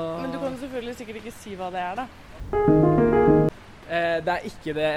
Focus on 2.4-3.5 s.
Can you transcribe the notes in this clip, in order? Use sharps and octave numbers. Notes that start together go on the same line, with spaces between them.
G#4
D#3
F4
A#3
G#4
D#3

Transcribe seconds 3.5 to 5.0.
eh, Det er ikke det.